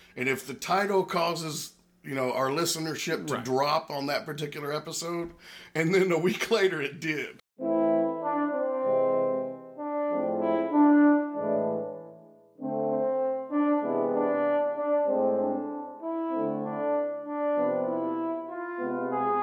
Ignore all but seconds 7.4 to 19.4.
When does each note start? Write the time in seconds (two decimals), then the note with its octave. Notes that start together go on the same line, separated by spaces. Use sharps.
7.59 E3 A3 C4 E4
8.22 D4
8.52 C4
8.84 C3 E3 G#3
9.77 D4
10.09 A2 F3 G#3 C4
10.39 E4
10.71 D4
11.33 A2 E3 G#3 D4
12.57 D3 A3 C4
12.88 C4
13.50 D4
13.81 C3 E3 G#3 B3 E4
14.13 D4
14.75 D4
15.06 A2 G#3 C4
15.38 D4
16.00 E4
16.31 D3 A3 C4
16.63 D4
17.24 D4
17.56 C3 F3 B3
17.86 E4
18.48 F4
18.79 C3 G#3 B3
19.11 G#4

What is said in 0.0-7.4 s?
And if the title causes, you know, our listenership to Right. drop on that particular episode, and then a week later it did.